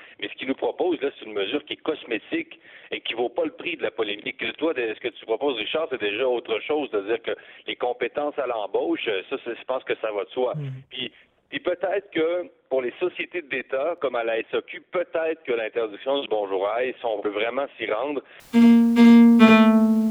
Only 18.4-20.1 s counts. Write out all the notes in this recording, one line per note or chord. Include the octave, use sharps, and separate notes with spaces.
A#3
A#3
A3